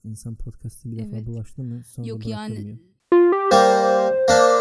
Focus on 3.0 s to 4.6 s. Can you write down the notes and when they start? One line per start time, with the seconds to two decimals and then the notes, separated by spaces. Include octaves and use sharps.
3.12 F4
3.32 G4
3.51 G3 A#3 C5
4.28 A#3 D4